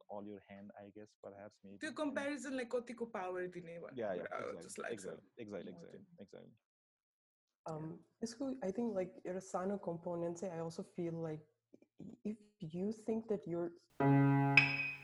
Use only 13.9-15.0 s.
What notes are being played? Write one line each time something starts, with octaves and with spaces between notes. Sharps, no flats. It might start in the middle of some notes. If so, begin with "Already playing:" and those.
C#3
D#7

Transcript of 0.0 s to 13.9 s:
Al your hand I guess परह्याप्स मे त्यो कम्पेरिजनलाई कतिको पावर दिने yeah भन्ने yeah कुरा जस्तो exactly लाग्छ exactly exactly exactly exactly Um, यसको I think like एउटा सानो component चाहिँ I also feel like if you think that you're